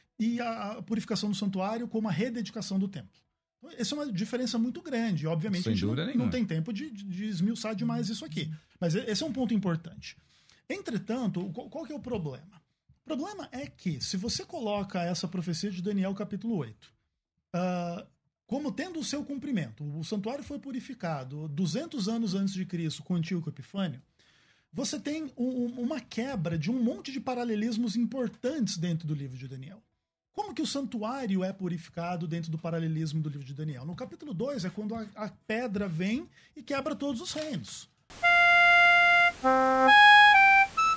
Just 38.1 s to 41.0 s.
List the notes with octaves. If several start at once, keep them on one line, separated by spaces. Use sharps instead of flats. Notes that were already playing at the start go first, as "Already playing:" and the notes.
F5
C4
G#5
G5
E6